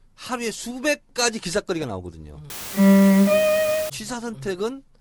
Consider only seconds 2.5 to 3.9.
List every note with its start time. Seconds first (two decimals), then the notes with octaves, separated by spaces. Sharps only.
2.75 G3
3.29 D#5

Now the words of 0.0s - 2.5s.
하루에 수백 가지 기사거리가 나오거든요. 음.